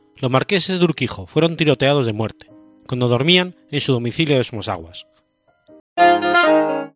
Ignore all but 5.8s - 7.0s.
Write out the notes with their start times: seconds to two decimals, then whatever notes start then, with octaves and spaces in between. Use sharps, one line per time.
5.98 G#2 F3 F4
6.20 F3 F4
6.34 F4
6.43 D#3 G#3 D#4
6.66 C#4